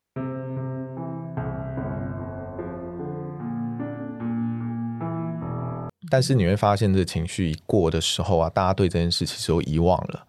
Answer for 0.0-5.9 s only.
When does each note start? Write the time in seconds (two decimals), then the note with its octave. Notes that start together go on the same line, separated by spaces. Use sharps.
0.16 C3
0.56 C3
0.97 E3
1.37 C2
1.77 G1
2.18 F2
2.59 F3
2.99 D3
3.40 A#2
3.80 D4
4.20 A#2
4.60 A#2
5.01 E3
5.41 E1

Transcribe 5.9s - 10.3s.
但是你会发现，这情绪一过的时候啊，大家对这件事其实都遗忘了。